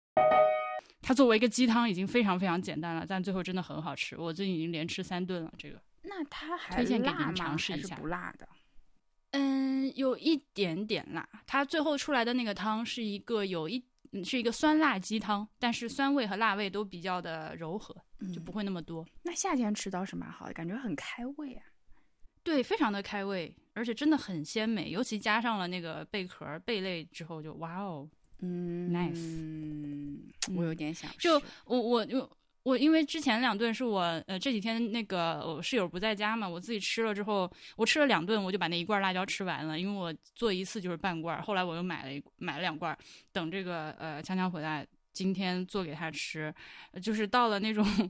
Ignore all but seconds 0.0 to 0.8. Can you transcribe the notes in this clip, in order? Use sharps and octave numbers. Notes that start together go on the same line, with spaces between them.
D#5 F#5
D#5 F#5